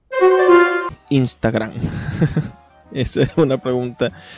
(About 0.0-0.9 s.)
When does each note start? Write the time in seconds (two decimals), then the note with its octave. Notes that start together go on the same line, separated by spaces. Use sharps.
0.12 C5
0.21 F#4
0.30 C5
0.39 D5
0.48 F4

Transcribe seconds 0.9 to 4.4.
Instagram? Esa es una pregunta